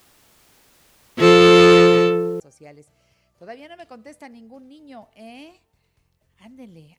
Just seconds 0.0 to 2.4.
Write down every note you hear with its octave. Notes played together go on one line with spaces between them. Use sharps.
F3 A4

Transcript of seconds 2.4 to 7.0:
sociales. Todavía no me contesta ningún niño, ¿eh? Ándele,